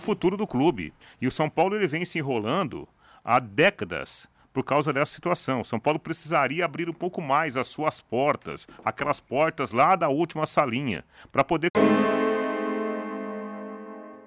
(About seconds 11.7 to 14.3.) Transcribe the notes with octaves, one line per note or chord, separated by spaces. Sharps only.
G#3 A3 C4 D#4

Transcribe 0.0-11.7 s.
futuro do clube. E o São Paulo ele vem se enrolando há décadas por causa dessa situação. São Paulo precisaria abrir um pouco mais as suas portas, aquelas portas lá da última salinha, para poder